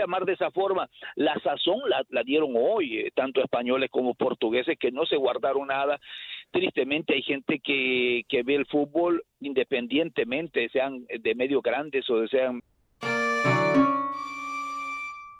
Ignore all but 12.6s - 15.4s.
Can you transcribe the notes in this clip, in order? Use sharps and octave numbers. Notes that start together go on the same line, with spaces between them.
A#3 D5
D3 E3 F#3
C#4
D6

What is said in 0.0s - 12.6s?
llamar de esa forma, la sazón la, la dieron hoy, eh, tanto españoles como portugueses, que no se guardaron nada. Tristemente hay gente que, que ve el fútbol independientemente, sean de medios grandes o sean